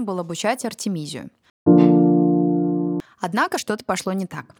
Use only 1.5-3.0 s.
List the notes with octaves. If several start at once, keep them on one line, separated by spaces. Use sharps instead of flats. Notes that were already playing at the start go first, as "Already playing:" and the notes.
D3 F3 A#3 D4 F4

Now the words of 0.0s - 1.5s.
был обучать Артемизию.